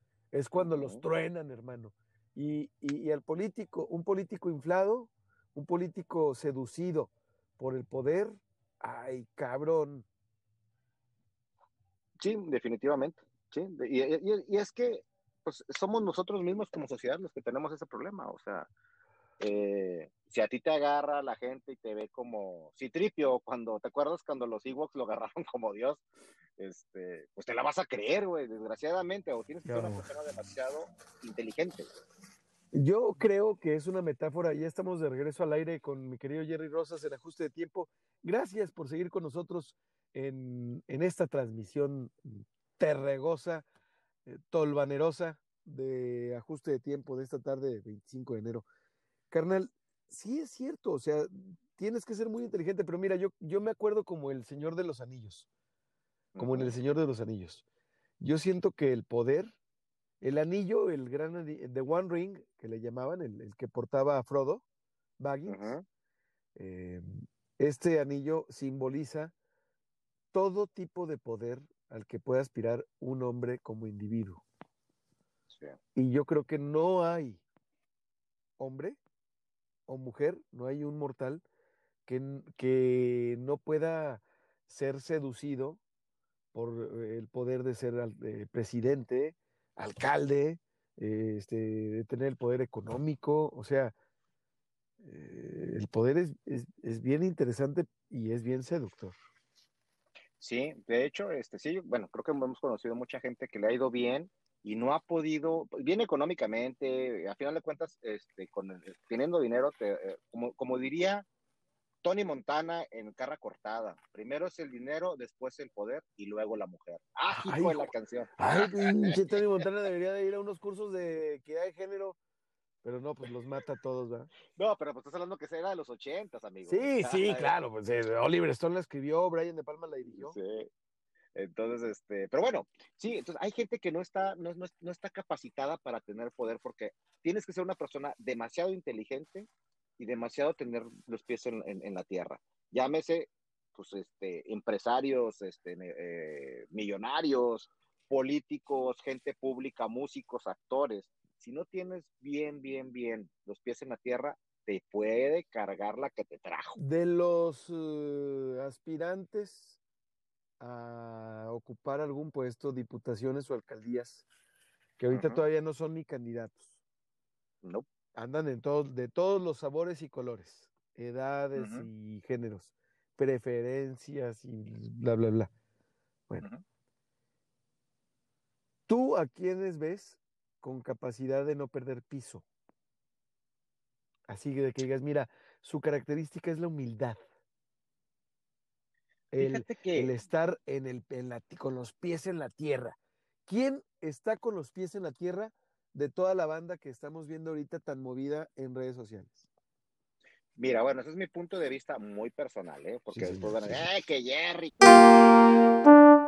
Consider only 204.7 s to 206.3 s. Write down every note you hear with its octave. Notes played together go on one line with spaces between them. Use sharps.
A#3 F4 G4
D4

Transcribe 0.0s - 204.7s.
es cuando los truenan, hermano. Y, y, y al político, un político inflado, un político seducido por el poder, ay, cabrón. Sí, definitivamente. Sí, y, y- y es que pues, somos nosotros mismos como sociedad los que tenemos ese problema. O sea, eh, si a ti te agarra la gente y te ve como Citripio, cuando te acuerdas cuando los Ewoks lo agarraron como Dios, este, pues te la vas a creer, güey, desgraciadamente, o tienes que ser una persona demasiado inteligente. Yo creo que es una metáfora. Ya estamos de regreso al aire con mi querido Jerry Rosas en ajuste de tiempo. Gracias por seguir con nosotros en, en esta transmisión terregosa, eh, tolvanerosa de ajuste de tiempo de esta tarde, 25 de enero. Carnal, sí es cierto, o sea, tienes que ser muy inteligente, pero mira, yo, yo me acuerdo como el Señor de los Anillos, como en el Señor de los Anillos. Yo siento que el poder, el anillo, el gran anillo, The One Ring, que le llamaban, el, el que portaba a Frodo, Baggins, eh, este anillo simboliza todo tipo de poder al que puede aspirar un hombre como individuo. Sí. Y yo creo que no hay hombre o mujer, no hay un mortal que, que no pueda ser seducido por eh, el poder de ser eh, presidente, alcalde, eh, este, de tener el poder económico, o sea, eh, el poder es, es, es bien interesante y es bien seductor. Sí, de hecho, este, sí, bueno, creo que hemos conocido mucha gente que le ha ido bien y no ha podido, bien económicamente, a final de cuentas, este, con teniendo dinero, te, eh, como, como diría Tony Montana en Carra Cortada, primero es el dinero, después el poder y luego la mujer. ¡Ah, Ay, hijo de la canción! Ay, Tony Montana debería de ir a unos cursos de equidad de género, pero no, pues los mata a todos, ¿verdad? No, pero pues estás hablando que era de los ochentas, amigo. Sí, sí, claro, pues eh, Oliver Stone la escribió, Brian De Palma la dirigió. Sí. Entonces, este, pero bueno, sí, entonces hay gente que no está, no, no, no está capacitada para tener poder porque tienes que ser una persona demasiado inteligente y demasiado tener los pies en, en- en la tierra. Llámese, pues, este, empresarios, este, eh, millonarios, políticos, gente pública, músicos, actores. Si no tienes bien, bien, bien los pies en la tierra, te puede cargar la que te trajo. De los eh, aspirantes a ocupar algún puesto, diputaciones o alcaldías, que ahorita todavía no son ni candidatos. No. Andan en todos, de todos los sabores y colores, edades y géneros, preferencias y bla, bla, bla. Bueno. ¿tú a quiénes ves con capacidad de no perder piso? Así de que digas, mira, su característica es la humildad. El, Fíjate que el estar en el, en la, con los pies en la tierra. ¿Quién está con los pies en la tierra de toda la banda que estamos viendo ahorita tan movida en redes sociales? Mira, bueno, ese es mi punto de vista muy personal, ¿eh? Porque Sí, sí, después van a sí. decir, ¡eh, que Jerry!